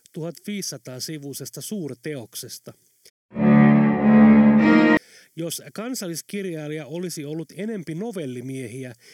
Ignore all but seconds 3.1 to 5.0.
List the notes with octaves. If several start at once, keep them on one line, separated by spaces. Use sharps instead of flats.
D2 D3 F#3
D2 D3 G#3
F3 A#3 D#4 A#4